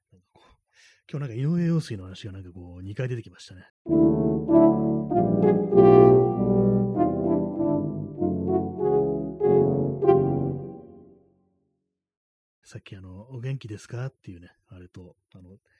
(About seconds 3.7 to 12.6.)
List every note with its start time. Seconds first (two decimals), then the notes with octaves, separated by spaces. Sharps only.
3.87 D#2 C#3 F#3 A3 D4 E4
4.48 D2 D3 F#3 D4 E4
5.10 A#1 G#2 E3 G3 D#4 F4
5.41 F#4 G#4
5.71 B1 A2 F#3 A3 F4 G4
6.34 B1 B2 G3
6.94 E2 C3 E3 G3 D#4 F4
7.26 D4 E4
7.56 G#1 G2 D3 D4 E4
8.17 F#2 C#3 E3 A3 D#4 F4
8.48 E4 F#4
8.79 C#2 C#3 E3 F#4 G#4
9.41 F#1 E2 C#3 F#3 A3 F#4 G#4
10.02 F#1 E2 C#3 F4 G4